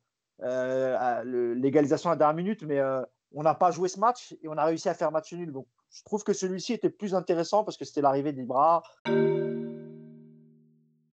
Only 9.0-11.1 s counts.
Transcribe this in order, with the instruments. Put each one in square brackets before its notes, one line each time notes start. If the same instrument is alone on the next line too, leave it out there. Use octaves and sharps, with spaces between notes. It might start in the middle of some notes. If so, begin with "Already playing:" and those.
[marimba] D#3 A#3 F4 G4 D5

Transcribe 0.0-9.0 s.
l'égalisation à la dernière minute, mais on n'a pas joué ce match et on a réussi à faire match nul. Donc, je trouve que celui-ci était plus intéressant parce que c'était l'arrivée d'Ibra.